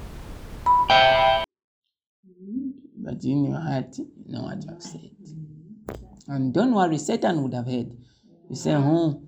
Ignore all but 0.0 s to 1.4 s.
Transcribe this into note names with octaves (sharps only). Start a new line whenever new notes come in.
B5
E5 G5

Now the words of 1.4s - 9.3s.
But in your heart, you know what you have said. And don't worry, Satan would have heard. You say, hmm,